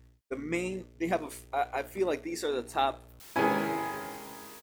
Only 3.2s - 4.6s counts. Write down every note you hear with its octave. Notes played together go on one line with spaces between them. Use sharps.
D#3 G#3 C#4 E4 G#5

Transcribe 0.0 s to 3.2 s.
The main, they have a, I feel like these are the top